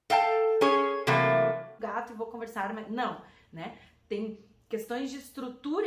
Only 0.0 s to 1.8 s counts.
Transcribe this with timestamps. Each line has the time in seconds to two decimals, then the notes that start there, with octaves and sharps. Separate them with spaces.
0.10 A4 F5 G5 A5
0.61 C#4 G#4 C#5
1.07 C3 E3 F#3 A3 A#3